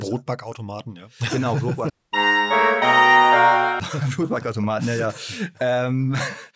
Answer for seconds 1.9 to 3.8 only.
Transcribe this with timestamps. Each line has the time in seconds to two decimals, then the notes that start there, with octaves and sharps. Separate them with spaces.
2.14 G#2 A#5
2.50 A3 A#3 G#4 C#5 E5
2.81 B2 D#5 G5 A#5
3.32 F#4 A4 D5 F5 G5